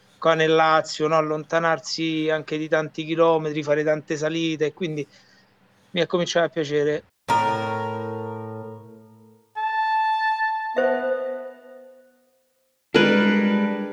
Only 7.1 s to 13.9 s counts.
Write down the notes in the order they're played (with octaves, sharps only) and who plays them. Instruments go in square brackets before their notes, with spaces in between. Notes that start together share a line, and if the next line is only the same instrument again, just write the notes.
[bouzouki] A2 A#4
[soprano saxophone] A5
[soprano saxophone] B3 [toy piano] C5 E5
[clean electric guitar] G3 G#3 D4 [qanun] A#4 B4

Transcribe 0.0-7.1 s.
qua nel Lazio, no? allontanarsi anche di tanti chilometri, fare tante salite, e quindi mi è cominciato a piacere.